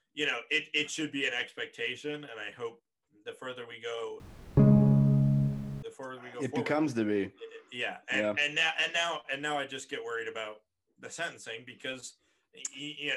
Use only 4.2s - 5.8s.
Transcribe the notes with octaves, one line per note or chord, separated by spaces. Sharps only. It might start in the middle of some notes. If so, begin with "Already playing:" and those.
C#3 G#3